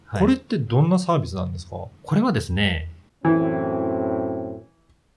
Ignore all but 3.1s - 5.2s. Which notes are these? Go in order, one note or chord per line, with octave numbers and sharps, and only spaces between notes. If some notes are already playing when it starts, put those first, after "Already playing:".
F#2 A2 E3 C4